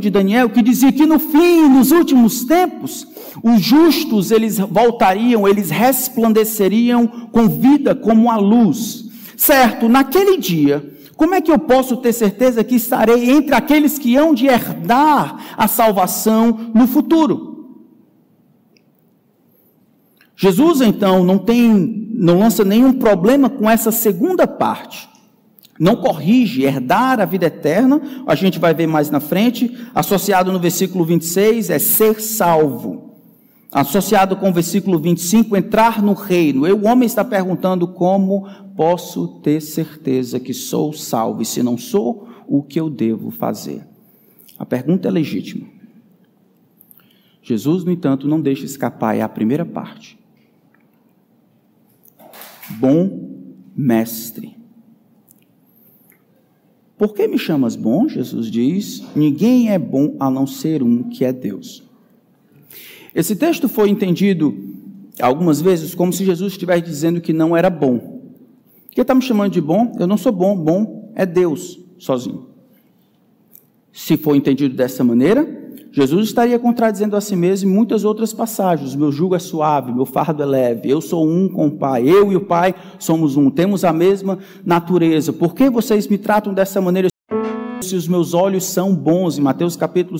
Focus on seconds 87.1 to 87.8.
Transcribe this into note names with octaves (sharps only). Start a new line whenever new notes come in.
A3 B3